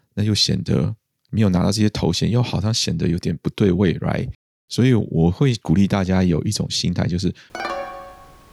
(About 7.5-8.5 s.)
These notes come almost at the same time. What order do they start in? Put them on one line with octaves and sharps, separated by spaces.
F#5 G5 D5 C#5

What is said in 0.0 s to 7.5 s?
那就显得 没有拿到这些头衔，又好像显得有点不对味，right？所以我会鼓励大家有一种心态，就是